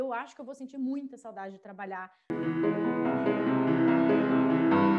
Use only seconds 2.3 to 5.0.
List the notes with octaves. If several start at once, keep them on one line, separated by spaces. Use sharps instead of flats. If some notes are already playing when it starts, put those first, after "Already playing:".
Already playing: E3 G#3 B3
E3
G#3
B3
C2
G#3
C3
E3
C2
G#3
C3
E3
G2